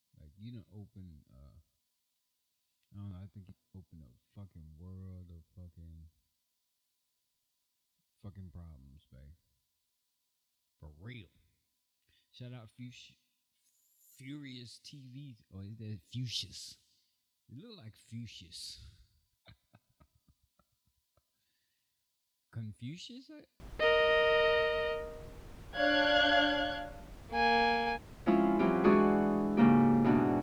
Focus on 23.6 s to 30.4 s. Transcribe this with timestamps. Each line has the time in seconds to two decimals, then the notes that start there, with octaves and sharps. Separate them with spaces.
23.80 A#4 D#5
25.77 D4 C#5 F5 F#6 G#6
27.32 A#3 G#5
28.26 F3 G#3 C4 C#4 E4 F4
28.59 E3 F#3 C4 C#4 F4 G4
28.84 E3 G#3 D4 F#4 G#4 C#6
29.57 G#2 C#3 A#3 G4
30.04 E2 B2 D4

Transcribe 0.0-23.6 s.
like you don't open. uh I don't know. I think you open a fucking world of fucking fucking problems, babe. For real. Shout out Fuchs- Furious TV, or is that Fuchsius? It look like Fuchsius. Confucius, uh,